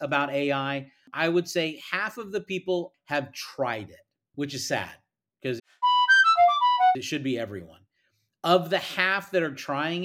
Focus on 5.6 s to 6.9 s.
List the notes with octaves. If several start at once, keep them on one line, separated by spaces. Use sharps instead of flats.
B5
G6
E6
F5
D6
B5
F#5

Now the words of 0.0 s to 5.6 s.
about AI. I would say half of the people have tried it, which is sad because